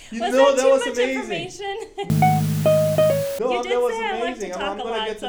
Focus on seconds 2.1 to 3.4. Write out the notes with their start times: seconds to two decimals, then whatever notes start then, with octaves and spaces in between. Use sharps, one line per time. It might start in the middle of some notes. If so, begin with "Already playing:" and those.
Already playing: G#2 D#3 A3
2.22 F#5
2.66 D#5
2.98 D#5
3.10 C#5